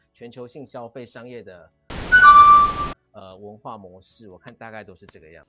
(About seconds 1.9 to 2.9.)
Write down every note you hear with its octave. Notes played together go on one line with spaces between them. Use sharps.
F#6
D6
D6